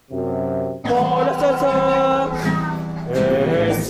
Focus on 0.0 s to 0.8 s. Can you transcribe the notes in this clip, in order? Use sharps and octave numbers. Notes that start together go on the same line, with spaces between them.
F#2 C3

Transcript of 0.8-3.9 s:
more. Let's This